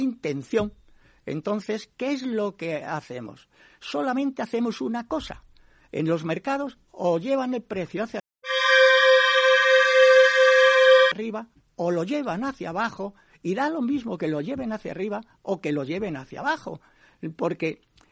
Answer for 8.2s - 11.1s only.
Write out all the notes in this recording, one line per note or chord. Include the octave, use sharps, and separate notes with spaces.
C5 D6 G6 G#6 A#6